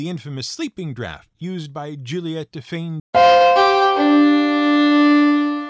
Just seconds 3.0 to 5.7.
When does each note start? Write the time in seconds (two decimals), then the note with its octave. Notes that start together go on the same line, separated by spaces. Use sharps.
3.14 C5 F5
3.55 G4
3.96 D4